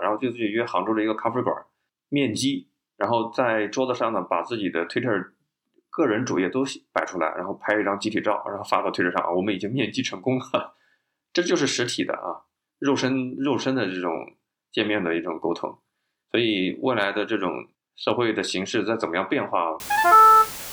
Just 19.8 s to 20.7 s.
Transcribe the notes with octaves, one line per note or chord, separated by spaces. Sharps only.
G#5
A5
F4
A4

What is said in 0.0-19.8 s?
然后就去约杭州的一个咖啡馆 面基，然后在桌子上呢，把自己的 Twitter。个人主页都摆出来，然后拍一张集体照，然后发到推特上，我们已经面基成功了，这就是实体的啊，肉身肉身的这种见面的一种沟通。所以未来的这种社会的形式再怎么样变化